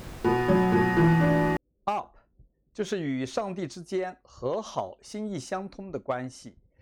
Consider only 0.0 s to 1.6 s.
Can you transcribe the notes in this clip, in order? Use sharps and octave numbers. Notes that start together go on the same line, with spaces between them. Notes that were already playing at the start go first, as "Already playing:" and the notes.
B2
F#3
B2
E3
D4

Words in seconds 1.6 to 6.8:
，up，就是与上帝之间和好、心意相通的关系，